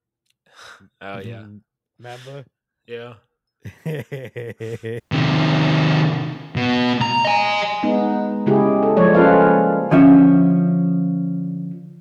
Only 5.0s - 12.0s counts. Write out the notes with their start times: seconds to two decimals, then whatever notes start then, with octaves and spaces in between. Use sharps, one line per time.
5.12 C3 D#3
6.56 B2
7.02 A#5
7.25 D#5 G#5
7.83 G#3 B3 D#4
8.46 C#3 G#3 E4 G4 G#4
8.83 A4
8.97 F3 G3 G#3 A#3 C#5 D5
9.14 C#4 F4 A4 B4 F5
9.91 D3 F3 C#4 E5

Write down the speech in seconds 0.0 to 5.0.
Oh yeah, Mm, Remember? yeah.